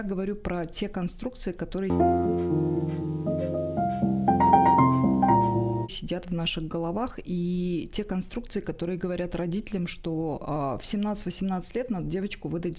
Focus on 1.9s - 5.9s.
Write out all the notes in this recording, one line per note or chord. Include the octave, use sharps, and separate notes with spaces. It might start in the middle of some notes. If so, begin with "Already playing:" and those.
Already playing: F2
F3 F4
F2
D#3
D#3
D#3
F2 D#5
C5
F3 D#5
C2 F5
C2
F2 G5
A#5
F2 G5
A#5
C3 C6
C2
G5
A#2 A#5
A#2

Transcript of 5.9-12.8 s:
сидят в наших головах, и те конструкции, которые говорят родителям, что а, в 17-18 лет надо девочку выдать